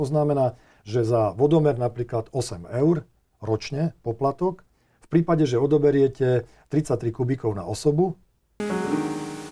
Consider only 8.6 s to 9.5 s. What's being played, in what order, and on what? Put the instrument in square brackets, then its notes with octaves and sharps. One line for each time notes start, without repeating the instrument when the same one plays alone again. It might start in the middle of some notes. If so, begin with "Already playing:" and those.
Already playing: [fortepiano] G#3
F#3
D3
D#3